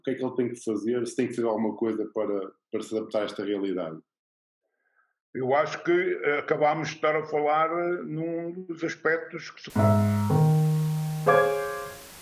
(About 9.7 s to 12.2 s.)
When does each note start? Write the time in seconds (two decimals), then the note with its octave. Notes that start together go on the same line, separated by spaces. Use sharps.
9.76 G#2 E5
10.30 D#3
11.26 G#4 C5 C#5 F5 D6 G#6